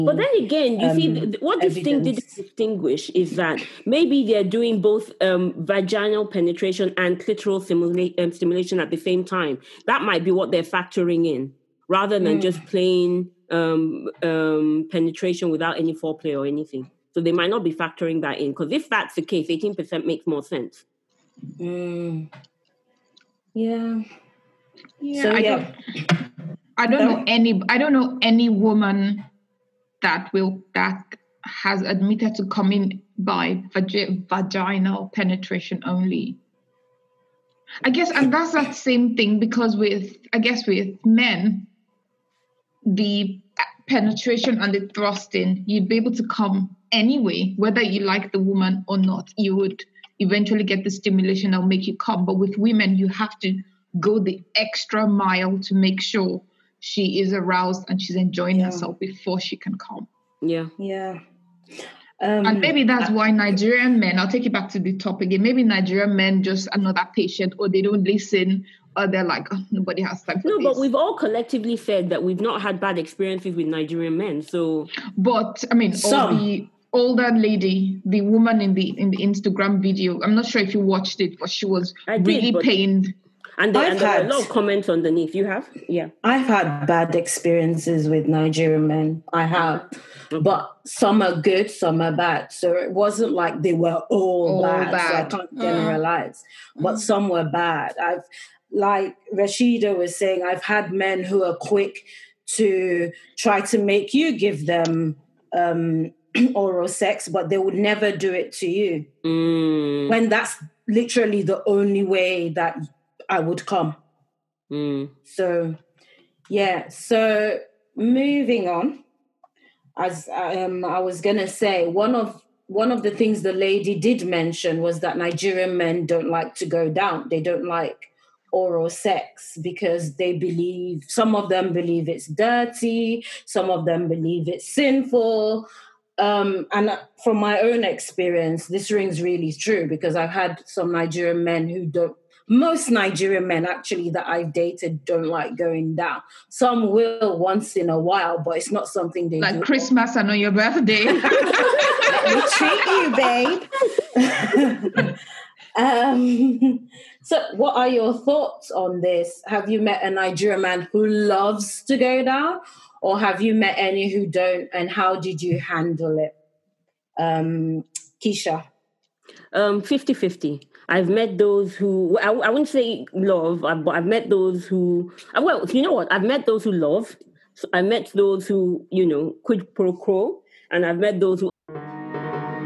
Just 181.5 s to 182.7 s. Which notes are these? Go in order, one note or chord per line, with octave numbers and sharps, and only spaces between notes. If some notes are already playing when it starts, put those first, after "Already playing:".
D#3
D3 G3 B3 D#4 F#4 A#4
D3
D#3
D3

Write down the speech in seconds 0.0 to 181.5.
But then again, you um, see, what this thing did distinguish is that maybe they're doing both um, vaginal penetration and clitoral stimula- um, stimulation at the same time. That might be what they're factoring in, rather than mm. just plain um, um, penetration without any foreplay or anything. So they might not be factoring that in because if that's the case, eighteen percent makes more sense. Mm. Yeah. Yeah, so, I yeah. don't. I don't know any. I don't know any woman that will that has admitted to coming by vag- vaginal penetration only. I guess, and that's that same thing because with I guess with men, the penetration and the thrusting, you'd be able to come anyway, whether you like the woman or not. You would eventually get the stimulation that'll make you come. But with women, you have to go the extra mile to make sure she is aroused and she's enjoying yeah. herself before she can come. Yeah. Yeah. Um, and maybe that's why Nigerian men, I'll take it back to the topic again. Maybe Nigerian men just are not that patient or they don't listen or they're like, oh, nobody has time No, this. but we've all collectively said that we've not had bad experiences with Nigerian men. So, but I mean, Some. all the older lady, the woman in the in the Instagram video, I'm not sure if you watched it, but she was I really did, pained and, there, and there had, a lot of comments underneath. You have? Yeah. I've had bad experiences with Nigerian men. I have. Okay. But some are good, some are bad. So it wasn't like they were all, all bad. bad. So I can't mm. generalize. Mm. But some were bad. I've like Rasheeda was saying, I've had men who are quick to try to make you give them um, oral sex, but they would never do it to you. Mm. When that's literally the only way that I would come. Mm. So, yeah. So moving on, as um, I was gonna say, one of one of the things the lady did mention was that Nigerian men don't like to go down. They don't like oral sex because they believe some of them believe it's dirty, some of them believe it's sinful. Um, and from my own experience, this rings really true because I've had some Nigerian men who don't most Nigerian men actually that I've dated don't like going down. Some will once in a while, but it's not something they like do. Christmas and on your birthday. we treat you, babe. um, so, what are your thoughts on this? Have you met a Nigerian man who loves to go down, or have you met any who don't? And how did you handle it? Um, Keysha. Um, 50 50. I've met those who I, I wouldn't say love, uh, but I've met those who uh, well, you know what? I've met those who love. So I met those who you know quid pro quo, and I've met those who